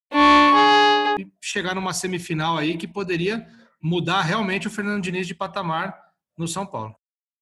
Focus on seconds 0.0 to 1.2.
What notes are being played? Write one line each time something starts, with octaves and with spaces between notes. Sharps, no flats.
D4 C#6
G#4